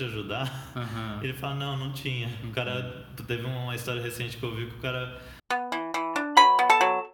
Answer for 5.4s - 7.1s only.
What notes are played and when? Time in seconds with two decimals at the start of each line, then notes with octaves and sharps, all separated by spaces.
5.50 B3
5.72 E3
5.94 E3
6.16 D4
6.37 F#3 B4 B5
6.59 B3
6.70 A4 A5
6.81 F#3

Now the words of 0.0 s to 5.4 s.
ajudar? Aham. Ele fala, não, não tinha. O cara, teve uma história recente que eu vi que o cara